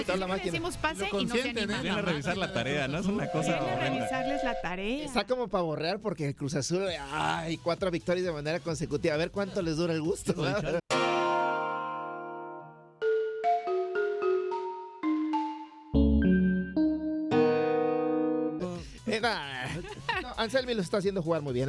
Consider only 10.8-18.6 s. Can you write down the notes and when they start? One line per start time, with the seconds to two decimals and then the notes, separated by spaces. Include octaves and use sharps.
10.91 D#3 A#3 C4 F4
13.02 A4
13.44 F5
13.67 F#4
13.95 G#4
14.22 F#4
14.51 A#5
15.03 D#4
15.33 A5
15.94 C#2 A3 C#4
16.22 F#3 G6
16.77 D#4
17.31 D#3 B3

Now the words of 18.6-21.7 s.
Eh. No, Anselmi lo está haciendo jugar muy bien.